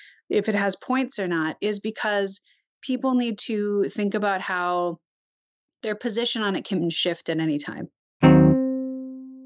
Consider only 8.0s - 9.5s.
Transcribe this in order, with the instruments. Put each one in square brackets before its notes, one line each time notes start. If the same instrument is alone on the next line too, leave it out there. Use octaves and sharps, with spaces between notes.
[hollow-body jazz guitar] D#2 D#3 F#3 C4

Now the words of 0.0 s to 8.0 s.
if it has points or not, is because people need to think about how their position on it can shift at any time.